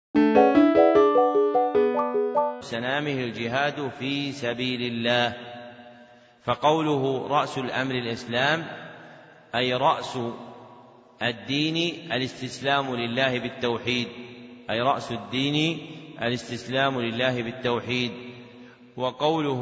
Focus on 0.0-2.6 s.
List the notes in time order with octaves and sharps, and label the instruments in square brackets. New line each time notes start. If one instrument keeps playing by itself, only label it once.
[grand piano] A3 [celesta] D4
[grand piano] C#4 [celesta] G#4 B4 D5 F#5
[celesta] D4 [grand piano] E4
[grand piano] E4 [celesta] G#4 B4 D5 F#5
[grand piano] D4 [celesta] G#4
[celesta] B4 F#5
G#4
B4 F#5
[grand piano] B3 [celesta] G#4
[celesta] D5 A5 D6
G#4
D5 A5 D6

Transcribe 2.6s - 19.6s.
سنامه الجهاد في سبيل الله. فقوله رأس الأمر الإسلام أي رأس الدين الاستسلام لله بالتوحيد. أي رأس الدين الاستسلام لله بالتوحيد. وقوله